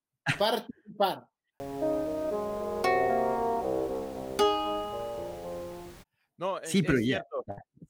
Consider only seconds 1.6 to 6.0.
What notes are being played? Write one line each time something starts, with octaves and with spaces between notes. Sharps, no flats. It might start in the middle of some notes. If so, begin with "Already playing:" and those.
Already playing: C#3
D#4
F#2
G#3
F#2
C3 F#4
A#3
C2
C2
C2
C2
D#4 G#4
G#3
A#2
F2
F3